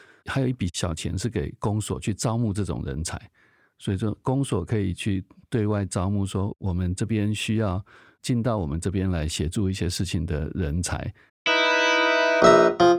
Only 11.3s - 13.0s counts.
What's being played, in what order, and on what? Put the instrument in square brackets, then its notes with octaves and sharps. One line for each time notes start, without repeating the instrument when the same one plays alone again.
[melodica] D#4 B4 D#6 [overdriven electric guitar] E4
[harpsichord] A#1 E5 A#5
[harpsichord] F3 [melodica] G#4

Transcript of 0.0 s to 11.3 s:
还有一笔小钱是给公所去招募这种人才，所以说公所可以去对外招募，说我们这边需要进到我们这边来协助一些事情的人才，